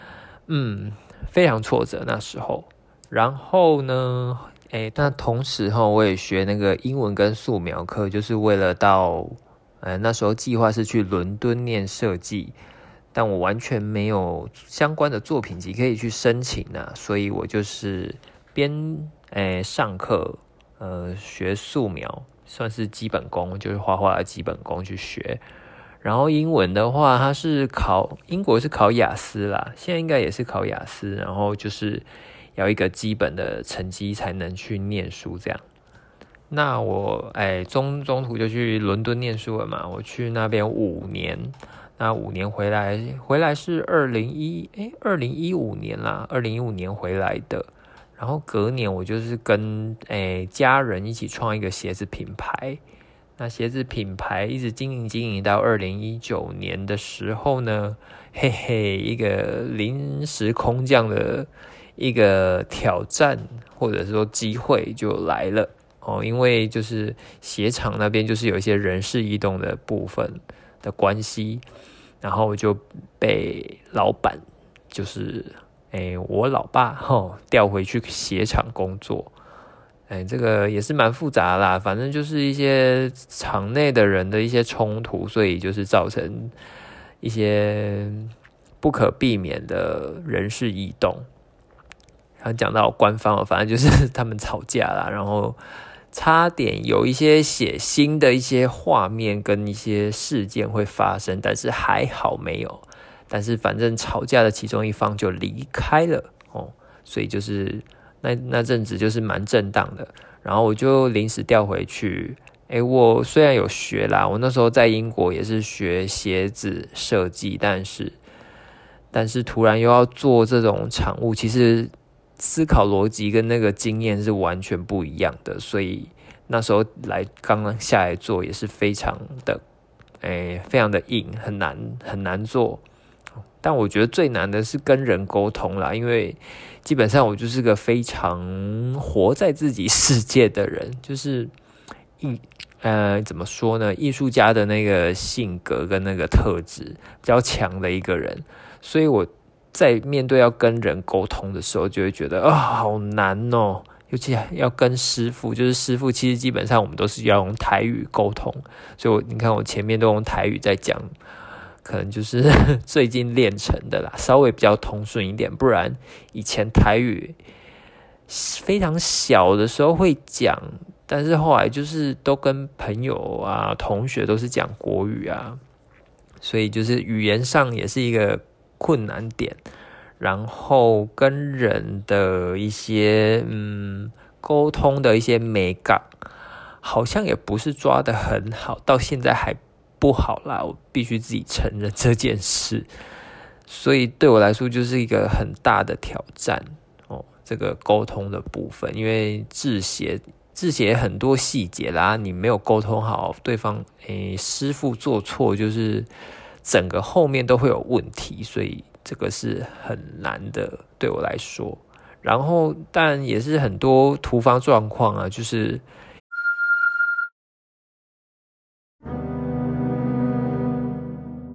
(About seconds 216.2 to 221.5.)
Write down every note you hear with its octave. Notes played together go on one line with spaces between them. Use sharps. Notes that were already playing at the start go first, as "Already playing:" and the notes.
F6
D#2 C3 D#3 G3 B3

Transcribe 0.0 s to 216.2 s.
嗯，非常挫折那时候。然后呢，哎，那同时哈，我也学那个英文跟素描课，就是为了到呃那时候计划是去伦敦念设计。但我完全没有相关的作品集可以去申请呢，所以我就是边诶上课，呃学素描，算是基本功，就是画画的基本功去学。然后英文的话，它是考英国是考雅思啦，现在应该也是考雅思，然后就是要一个基本的成绩才能去念书这样。那我诶中中途就去伦敦念书了嘛，我去那边五年。那五年回来，回来是二零一哎，二零一五年啦，二零一五年回来的。然后隔年我就是跟诶家人一起创一个鞋子品牌。那鞋子品牌一直经营经营到二零一九年的时候呢，嘿嘿，一个临时空降的一个挑战或者说机会就来了哦，因为就是鞋厂那边就是有一些人事异动的部分的关系，然后就被老板就是哎我老爸哈调回去鞋厂工作。哎，这个也是蛮复杂啦，反正就是一些场内的人的一些冲突，所以就是造成一些不可避免的人事异动。然后讲到官方，反正就是 他们吵架啦，然后差点有一些血腥的一些画面跟一些事件会发生，但是还好没有。但是反正吵架的其中一方就离开了哦，所以就是。那那阵子就是蛮震荡的，然后我就临时调回去。诶，我虽然有学啦，我那时候在英国也是学鞋子设计，但是但是突然又要做这种产物，其实思考逻辑跟那个经验是完全不一样的，所以那时候来刚刚下来做也是非常的，诶，非常的硬，很难很难做。但我觉得最难的是跟人沟通啦，因为基本上我就是个非常活在自己世界的人， 就是艺呃怎么说呢？艺术家的那个性格跟那个特质比较强的一个人，所以我在面对要跟人沟通的时候，就会觉得啊好难哦，尤其要跟师傅，就是师傅其实基本上我们都是要用台语沟通，所以我你看我前面都用台语在讲。可能就是最近练成的啦，稍微比较通顺一点，不然以前台语非常小的时候会讲，但是后来就是都跟朋友啊、同学都是讲国语啊，所以就是语言上也是一个困难点，然后跟人的一些嗯沟通的一些美感，好像也不是抓的很好，到现在还。不好啦，我必须自己承认这件事，所以对我来说就是一个很大的挑战哦。这个沟通的部分，因为制鞋制鞋很多细节啦，你没有沟通好，对方诶师傅做错，就是整个后面都会有问题，所以这个是很难的对我来说。然后，但也是很多突发状况啊，就是